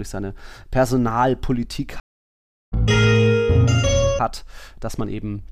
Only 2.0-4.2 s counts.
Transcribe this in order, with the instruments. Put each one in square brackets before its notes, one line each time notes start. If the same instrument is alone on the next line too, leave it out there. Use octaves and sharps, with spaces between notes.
[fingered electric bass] A1
[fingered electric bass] A2 [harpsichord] G#4 A#4
[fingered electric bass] F2 A#2 C#3
[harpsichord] F5
[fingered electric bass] D#1 [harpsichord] C#5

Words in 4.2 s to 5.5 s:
hat, dass man eben